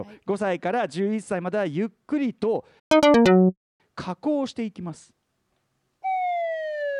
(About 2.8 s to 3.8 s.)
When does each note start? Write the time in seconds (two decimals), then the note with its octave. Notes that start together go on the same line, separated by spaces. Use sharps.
2.91 D#4
3.03 D4
3.14 A#3
3.26 F#3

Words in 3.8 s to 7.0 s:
加工していきます。